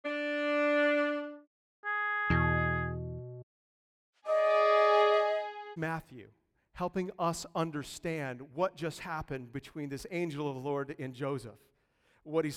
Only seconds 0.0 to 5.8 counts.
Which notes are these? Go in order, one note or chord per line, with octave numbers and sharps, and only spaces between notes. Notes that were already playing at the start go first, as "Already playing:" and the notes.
D4
G#4
E2 B2
G#4 D5 D#5 D6 D#6